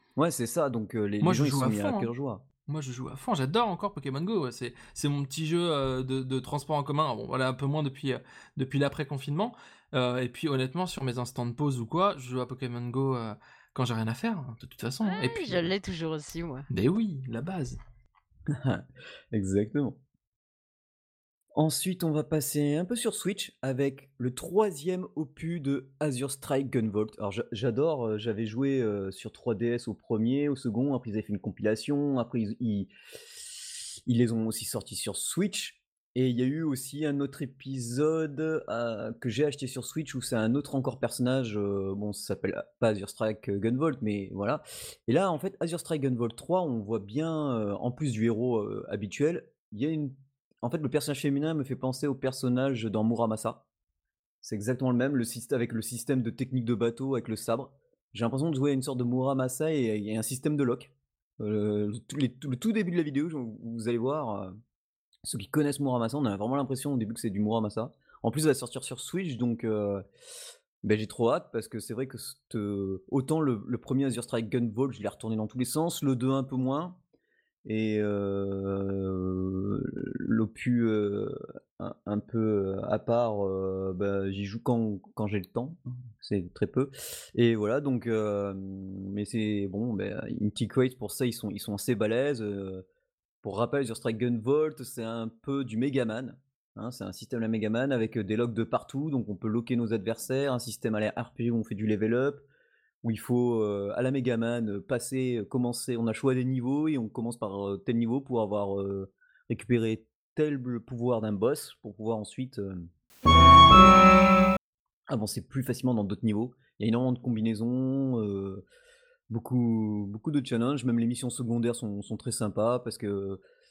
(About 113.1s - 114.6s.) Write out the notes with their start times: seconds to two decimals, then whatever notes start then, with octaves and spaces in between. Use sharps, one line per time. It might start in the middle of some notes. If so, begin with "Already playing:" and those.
113.25 E2 C3 E3 C#6
113.70 C2 F#3 G3 E6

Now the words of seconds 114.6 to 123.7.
avancer plus facilement dans d'autres niveaux. Il y a énormément de combinaisons, beaucoup, beaucoup de challenges, même les missions secondaires sont, sont très sympas parce que